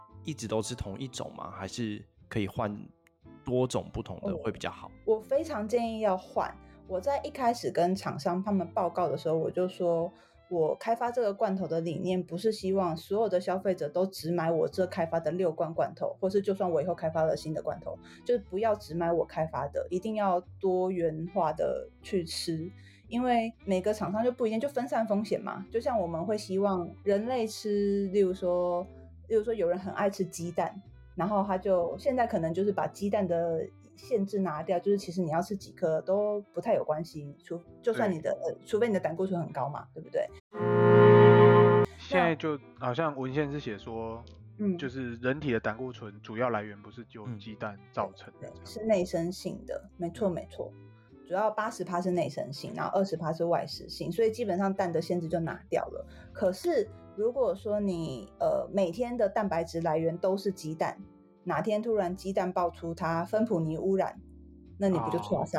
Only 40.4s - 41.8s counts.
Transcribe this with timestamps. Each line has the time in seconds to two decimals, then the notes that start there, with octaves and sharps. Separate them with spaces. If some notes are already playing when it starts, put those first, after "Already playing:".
40.56 A#2 F3 G#3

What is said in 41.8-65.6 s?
现在就好像文献是写说，嗯，就是人体的胆固醇主要来源不是就鸡蛋造成的，嗯、是内生性的，没错没错，主要八十趴是内生性，然后二十趴是外食性，所以基本上蛋的限制就拿掉了。可是。如果说你呃每天的蛋白质来源都是鸡蛋，哪天突然鸡蛋爆出它芬普尼污染，那你不就出塞？